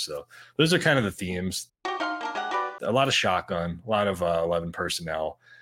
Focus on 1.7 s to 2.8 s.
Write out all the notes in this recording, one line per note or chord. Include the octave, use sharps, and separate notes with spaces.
F#4 G4
D#4 F5 G5 C6
A#3 D4 A#4
G#3 G4 F#5
F#4 G4 B4 D5